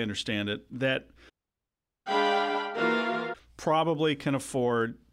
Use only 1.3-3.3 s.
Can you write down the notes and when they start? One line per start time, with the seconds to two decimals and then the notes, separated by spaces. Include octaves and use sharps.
2.09 G#3 D4 F5 G5 B5
2.77 E3 A#3 F4 F#4 A#4 F5